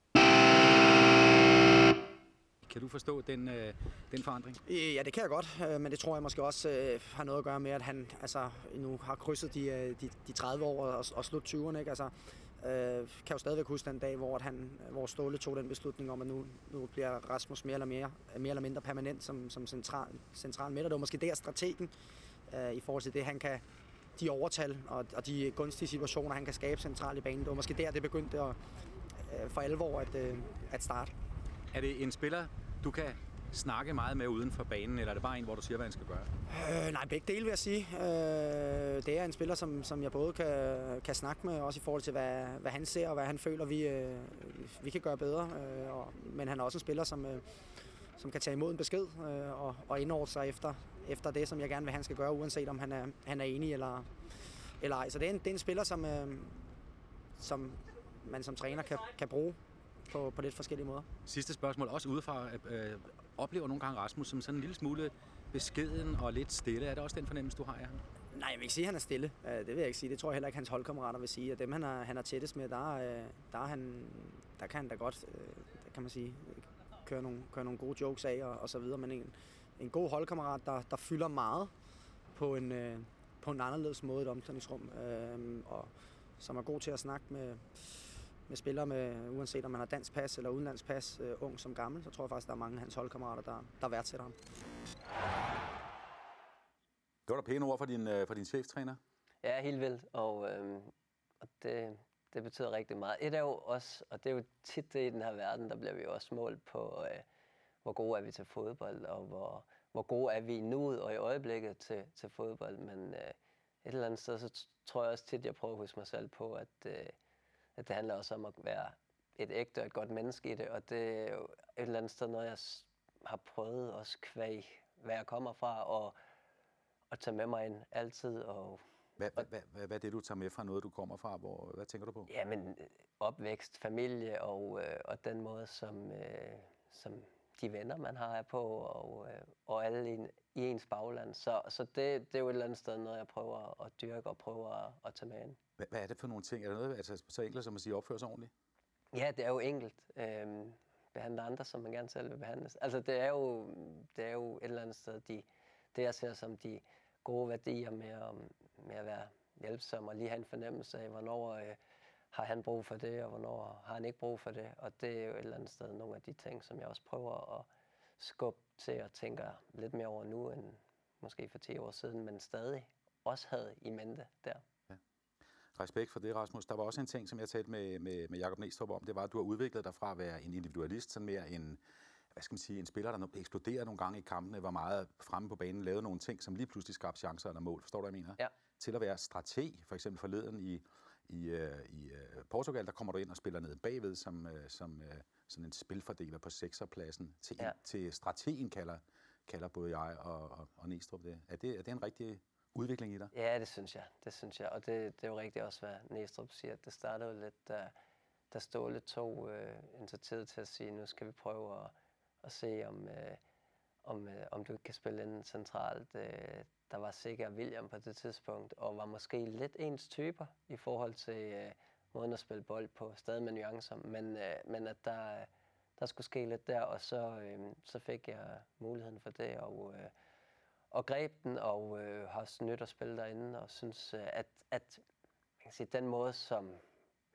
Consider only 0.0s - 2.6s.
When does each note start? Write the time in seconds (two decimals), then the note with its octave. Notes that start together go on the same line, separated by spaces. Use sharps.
0.16 E4 G4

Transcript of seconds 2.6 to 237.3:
Kan du forstå den, øh, den forandring? Øh, ja, det kan jeg godt, øh, men det tror jeg måske også øh, har noget at gøre med, at han altså, nu har krydset de, øh, de, de 30 år og, og slut 20'erne. Ikke? Altså, øh, kan jo stadigvæk huske den dag, hvor, at han, hvor Ståle tog den beslutning om, at nu, nu bliver Rasmus mere eller, mere, mere eller mindre permanent som, som central, central midt. Og det var måske der strategen øh, i forhold til det, han kan de overtal og, og de gunstige situationer, han kan skabe centralt i banen. Det var måske der, det begyndte at, øh, for alvor at, øh, at starte. Er det en spiller, du kan snakke meget med uden for banen, eller er det bare en, hvor du siger, hvad han skal gøre? Øh, nej, begge dele vil jeg sige. Øh, det er en spiller, som, som jeg både kan, kan snakke med, også i forhold til, hvad, hvad han ser og hvad han føler, vi, øh, vi kan gøre bedre. Øh, og, men han er også en spiller, som, øh, som kan tage imod en besked øh, og, og indordne sig efter, efter det, som jeg gerne vil, han skal gøre, uanset om han er, han er enig eller, eller ej. Så det er en, det er en spiller, som, øh, som man som træner kan, kan bruge på, på lidt forskellige måder. Sidste spørgsmål, også udefra. Øh, oplever nogle gange Rasmus som sådan en lille smule beskeden og lidt stille. Er det også den fornemmelse, du har af ham? Nej, jeg vil ikke sige, at han er stille. Øh, Det vil jeg ikke sige. Det tror jeg heller ikke, hans holdkammerater vil sige. At dem, han er, han er tættest med, der, øh, der, er han, der kan han da godt, øh, der kan man sige, køre nogle, køre nogle gode jokes af og, og så videre. Men en, en god holdkammerat, der, der fylder meget på en, øh, på en anderledes måde i et omklædningsrum. Øh, og som er god til at snakke med, med spillere, med, uanset om man har dansk pas eller udenlandsk pas, øh, ung som gammel, så tror jeg faktisk, der er mange af hans holdkammerater, der, der værdsætter ham. Det var da pæne ord for din, øh, for din cheftræner. Ja, helt vildt, og, øhm, og det, det betyder rigtig meget. Et er jo også, og det er jo tit det i den her verden, der bliver vi jo også målt på, øh, hvor gode er vi til fodbold, og hvor, hvor gode er vi nu og i øjeblikket til, til fodbold. Men øh, et eller andet sted, så tror jeg også tit, jeg prøver at huske mig selv på, at, øh, at det handler også om at være et ægte og et godt menneske i det. Og det er jo et eller andet sted noget, jeg har prøvet også kvæg, hvad jeg kommer fra, og, og tage med mig ind altid. Og hvad, hvad, hvad, hvad, hvad er det, du tager med fra noget, du kommer fra? Hvor, hvad tænker du på? Jamen, øh, opvækst, familie og, øh, og den måde, som, øh, som de venner, man har er på, og, øh, og alle i, i ens bagland. Så, så det, det er jo et eller andet sted noget, jeg prøver at dyrke og prøver at, at tage med ind. Hvad, hvad er det for nogle ting? Er det noget altså, så enkelt som at sige opføre sig ordentligt? Ja, det er jo enkelt. Øhm, behandle andre, som man gerne selv vil behandles. Altså, det er jo, det er jo et eller andet sted, de, det jeg ser som de gode værdier med at, med at være hjælpsom og lige have en fornemmelse af, hvornår, øh, har han brug for det, og hvornår har han ikke brug for det. Og det er jo et eller andet sted nogle af de ting, som jeg også prøver at skubbe til og tænker lidt mere over nu, end måske for 10 år siden, men stadig også havde i mente der. Ja. Respekt for det, Rasmus. Der var også en ting, som jeg talte med, med, med Jacob Næstrup om, det var, at du har udviklet dig fra at være en individualist, sådan mere en, hvad skal man sige, en spiller, der eksploderer nogle gange i kampene, var meget fremme på banen, lavede nogle ting, som lige pludselig skabte chancer eller mål. Forstår du, hvad jeg mener? Ja. Til at være strateg, for eksempel forleden i, i, uh, i uh, Portugal, der kommer du ind og spiller ned bagved som, uh, som sådan en spilfordeler på sekserpladsen. Til, ja. til strategen kalder, kalder både jeg og, og, og Næstrup det. Er, det. er det en rigtig udvikling i dig? Ja, det synes jeg. Det synes jeg. Og det, det er jo rigtigt også, hvad Næstrup siger. Det startede jo lidt, da, da Ståle tog øh, initiativet til at sige, nu skal vi prøve at, at se, om, øh, om, øh, om du kan spille ind centralt. Øh, der var sikkert William på det tidspunkt, og var måske lidt ens typer i forhold til øh, måden at spille bold på, stadig med nuancer, men, øh, men at der, der skulle ske lidt der, og så, øh, så fik jeg muligheden for det, og, øh, og greb den, og øh, har også nyt at spille derinde, og synes, øh, at, at man kan sige, den måde, som